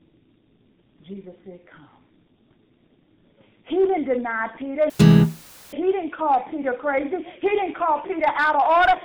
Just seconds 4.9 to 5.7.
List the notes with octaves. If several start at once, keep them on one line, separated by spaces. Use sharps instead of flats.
D2 C3 E3 G#3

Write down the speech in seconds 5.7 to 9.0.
He didn't call Peter crazy. He didn't call Peter out of order.